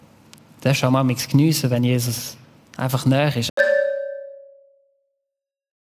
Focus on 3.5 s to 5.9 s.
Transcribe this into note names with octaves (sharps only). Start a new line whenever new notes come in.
C#5 D5 G6 A6